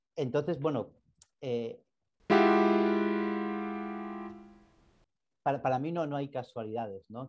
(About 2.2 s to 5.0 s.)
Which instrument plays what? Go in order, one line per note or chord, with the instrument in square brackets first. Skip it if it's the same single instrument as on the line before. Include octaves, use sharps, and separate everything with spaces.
[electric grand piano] G#3 E4 F4 G4 E5 F#5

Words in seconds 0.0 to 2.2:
Entonces, bueno, eh,